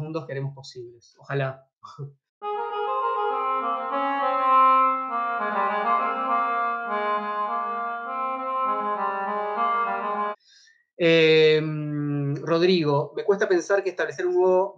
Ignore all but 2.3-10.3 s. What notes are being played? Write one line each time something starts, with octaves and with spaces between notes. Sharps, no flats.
G#4
A#4
G#4
C5
A#4
G#4
C4
A#3
C4
C#4
C4
A#3
G#3
G#3
G3
G#3
A#3
C4
A#3
G#3
G#3
A#3
C4
C4
G#3
G#3
G3
G#3
A#3
G3
G#3
G#3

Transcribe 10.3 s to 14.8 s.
Em, Rodrigo, me cuesta pensar que establecer un nuevo